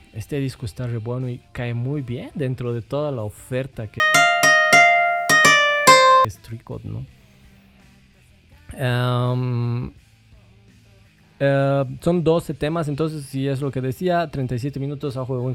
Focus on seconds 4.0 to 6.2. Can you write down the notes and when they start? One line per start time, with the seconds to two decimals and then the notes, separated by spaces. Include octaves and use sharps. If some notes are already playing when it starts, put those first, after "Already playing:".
Already playing: D#5
4.14 F5
4.43 D#5
4.73 F5
5.29 D#5
5.45 D5
5.87 C5